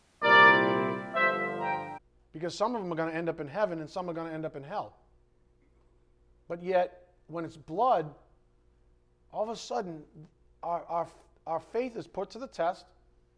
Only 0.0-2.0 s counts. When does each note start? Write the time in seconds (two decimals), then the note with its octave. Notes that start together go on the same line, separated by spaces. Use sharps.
0.22 C2 A#2 G3 C4 E4 A#4 D5
1.15 G1 G2 D3 F3 C5 E5
1.60 G5 A#5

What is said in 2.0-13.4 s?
because some of them are going to end up in heaven and some are going to end up in hell. But yet, when it's blood, all of a sudden, our, our, our faith is put to the test,